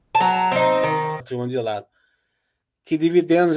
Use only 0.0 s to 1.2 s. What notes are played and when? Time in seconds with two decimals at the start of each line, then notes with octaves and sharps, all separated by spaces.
0.15 A5
0.20 F#3 A#5
0.52 C4 D#4
0.83 D#3